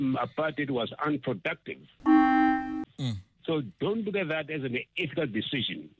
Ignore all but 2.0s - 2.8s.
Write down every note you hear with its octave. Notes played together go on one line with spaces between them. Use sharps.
C4 D#4 E4 C#6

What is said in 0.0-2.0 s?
apartheid was unproductive.